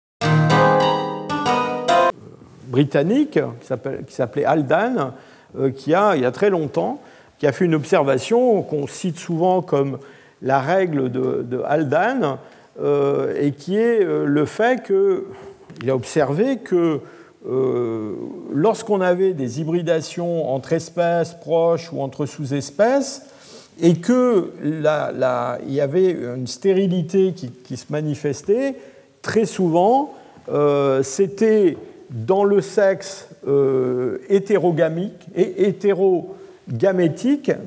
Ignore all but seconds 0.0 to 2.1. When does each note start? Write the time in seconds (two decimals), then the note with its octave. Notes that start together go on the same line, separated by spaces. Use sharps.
0.21 A#2 D#3 A#3
0.50 G3 B3 C4 D#4 G4 G#4
0.80 A#5 B5
1.29 D4
1.46 B3 A#4 D#5
1.88 C4 E4 F4 D#5 F5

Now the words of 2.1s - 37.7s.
britannique qui s'appelait Haldane, qui a, il y a très longtemps, qui a fait une observation qu'on cite souvent comme la règle de, de Haldane, et qui est le fait qu'il a observé que lorsqu'on avait des hybridations entre espèces proches ou entre sous-espèces, et qu'il y avait une stérilité qui, se manifestait, très souvent, euh, c'était dans le sexe euh, hétérogamique et hétérogamétique